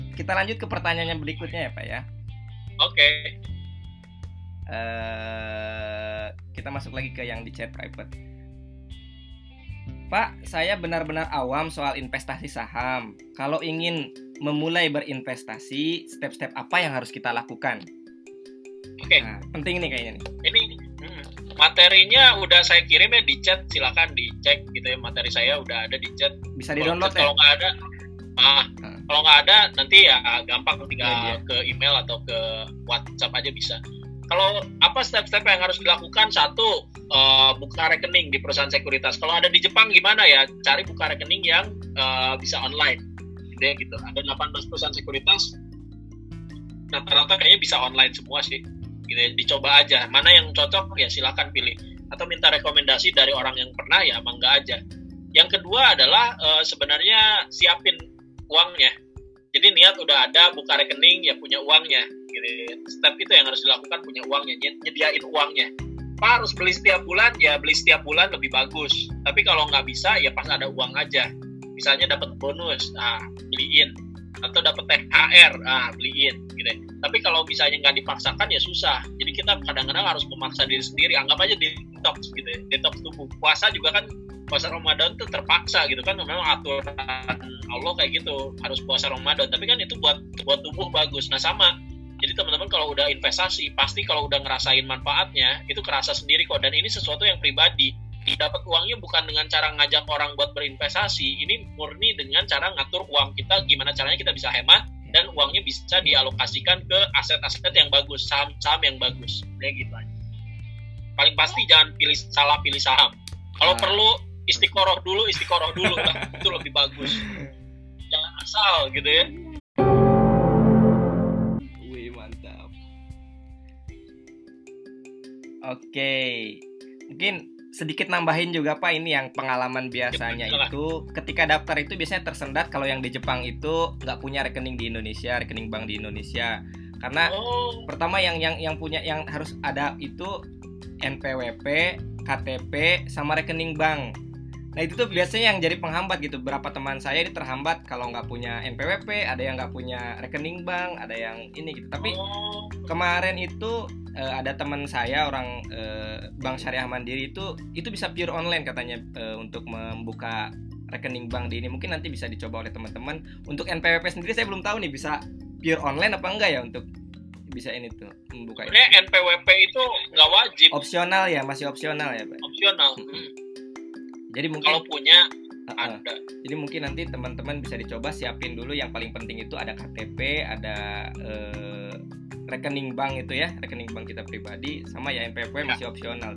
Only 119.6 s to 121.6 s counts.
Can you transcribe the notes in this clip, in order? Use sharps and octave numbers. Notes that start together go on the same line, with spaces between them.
A1 F2 C3 C#4 G4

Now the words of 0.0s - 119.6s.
Kita lanjut ke pertanyaan yang berikutnya ya, Pak ya. Oke. Okay. Uh, eh, kita masuk lagi ke yang di chat private. Pak, saya benar-benar awam soal investasi saham. Kalau ingin memulai berinvestasi, step-step apa yang harus kita lakukan? Oke. Okay. Nah, penting nih kayaknya nih. Ini hmm, materinya udah saya kirim ya di chat, silakan dicek gitu ya. Materi saya udah ada di chat. Bisa di download ya? Kalau nggak ada, ah, hmm. kalau nggak ada nanti ya gampang tinggal iya. ke email atau ke WhatsApp aja bisa kalau apa step-step yang harus dilakukan? Satu eh, buka rekening di perusahaan sekuritas. Kalau ada di Jepang gimana ya? Cari buka rekening yang eh, bisa online. Gitu ya gitu. Ada 18 perusahaan sekuritas. Rata-rata kayaknya bisa online semua sih. Gitu ya. dicoba aja. Mana yang cocok ya silakan pilih. Atau minta rekomendasi dari orang yang pernah ya mangga aja. Yang kedua adalah eh, sebenarnya siapin uangnya jadi niat udah ada buka rekening ya punya uangnya gitu. Step itu yang harus dilakukan punya uangnya ny- nyediain uangnya. Pak harus beli setiap bulan? Ya beli setiap bulan lebih bagus. Tapi kalau nggak bisa ya pas ada uang aja. Misalnya dapat bonus ah beliin. Atau dapat THR ah beliin gitu. Tapi kalau misalnya nggak dipaksakan ya susah. Jadi kita kadang-kadang harus memaksa diri sendiri. Anggap aja detox gitu. Detox tubuh. Puasa juga kan puasa Ramadan tuh terpaksa gitu kan. Memang aturan Allah kayak gitu harus puasa Ramadan. Tapi kan itu buat buat tubuh bagus. Nah sama. Jadi teman-teman kalau udah investasi pasti kalau udah ngerasain manfaatnya itu kerasa sendiri kok. Dan ini sesuatu yang pribadi. Dapat uangnya bukan dengan cara ngajak orang buat berinvestasi. Ini murni dengan cara ngatur uang kita gimana caranya kita bisa hemat dan uangnya bisa dialokasikan ke aset-aset yang bagus saham-saham yang bagus. Kayak gitu aja. Paling pasti jangan pilih salah pilih saham. Kalau Ah. perlu istiqoroh dulu istiqoroh dulu lah itu lebih bagus jangan asal gitu ya